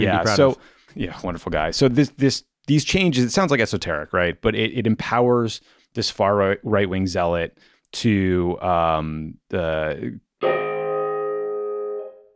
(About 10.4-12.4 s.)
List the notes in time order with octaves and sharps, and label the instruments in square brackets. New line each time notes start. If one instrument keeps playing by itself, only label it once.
[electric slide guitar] G#4 C5 D#5 G5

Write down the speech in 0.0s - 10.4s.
to be yeah proud so of. yeah wonderful guy so this this these changes it sounds like esoteric right but it, it empowers this far right wing zealot to um the